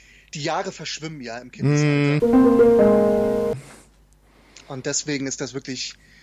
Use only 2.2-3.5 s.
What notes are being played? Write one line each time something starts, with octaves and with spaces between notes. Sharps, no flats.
A#3
C4
A#3
A#3
G#3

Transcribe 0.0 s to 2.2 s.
die Jahre verschwimmen ja im Kindesalter.